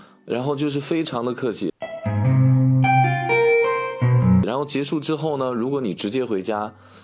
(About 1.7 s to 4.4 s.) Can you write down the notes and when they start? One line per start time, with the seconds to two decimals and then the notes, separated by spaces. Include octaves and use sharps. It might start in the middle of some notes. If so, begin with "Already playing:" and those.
1.82 E5
2.06 G#2
2.25 C3
2.84 G5
3.04 F4
3.29 A#4
3.64 C5
4.02 B2
4.22 F#2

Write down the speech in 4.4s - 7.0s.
然后结束之后呢，如果你直接回家，